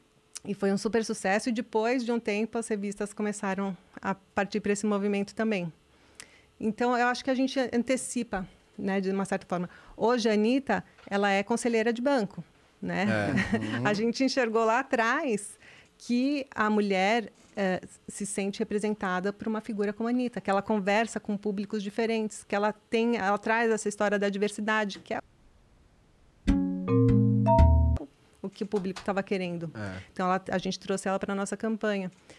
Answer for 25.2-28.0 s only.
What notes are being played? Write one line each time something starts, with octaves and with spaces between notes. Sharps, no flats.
F#3 C#4
A#2 C4 A#4
G#3
E5 A#5
D#2